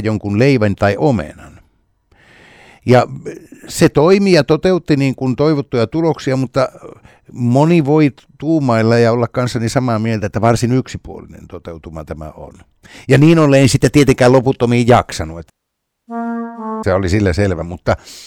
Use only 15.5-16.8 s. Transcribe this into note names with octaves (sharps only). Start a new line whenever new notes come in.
A#3
A3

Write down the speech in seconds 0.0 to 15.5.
jonkun leivän tai omenan. Ja se toimi ja toteutti niin kuin toivottuja tuloksia, mutta moni voi tuumailla ja olla kanssani samaa mieltä, että varsin yksipuolinen toteutuma tämä on. Ja niin ollen sitten tietenkään loputtomiin jaksanut, että